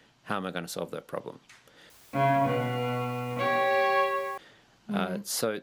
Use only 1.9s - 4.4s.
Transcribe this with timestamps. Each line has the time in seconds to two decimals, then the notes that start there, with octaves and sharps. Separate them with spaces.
2.13 C#3
2.45 B2
3.39 G4 C#5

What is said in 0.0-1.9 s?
How am I going to solve that problem?